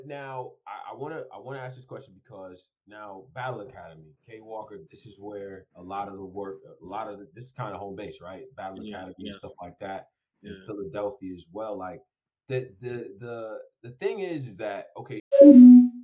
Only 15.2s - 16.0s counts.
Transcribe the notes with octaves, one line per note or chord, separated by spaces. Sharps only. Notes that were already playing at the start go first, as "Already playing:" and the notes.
C#5
D4
B3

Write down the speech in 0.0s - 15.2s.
Now, I, I wanna I wanna ask this question because now Battle Academy, K Walker. This is where a lot of the work, a lot of the, this is kind of home base, right? Battle Yeah, Academy yes. and stuff like that in Philadelphia as well. Like the the the the thing is, is that okay?